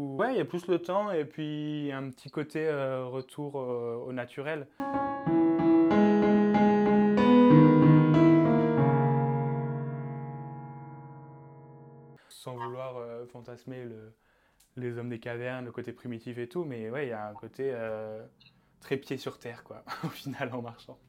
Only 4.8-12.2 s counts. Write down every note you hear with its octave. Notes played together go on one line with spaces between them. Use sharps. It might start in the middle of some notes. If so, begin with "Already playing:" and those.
Already playing: C#4
C#4
E3
E3
G#3
G#3
G#3
G#3
B3
D#3
D#3
E4
A#3
C#3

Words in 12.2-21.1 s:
sans vouloir fantasmer le, les hommes des cavernes, le côté primitif et tout, mais ouais, il y a un côté euh, très pied sur terre, quoi, au final, en marchant.